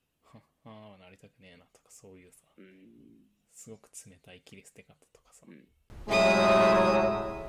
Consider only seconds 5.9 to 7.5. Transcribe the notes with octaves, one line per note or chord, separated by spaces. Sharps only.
A2 C3 F#3 G#3 E5 D#6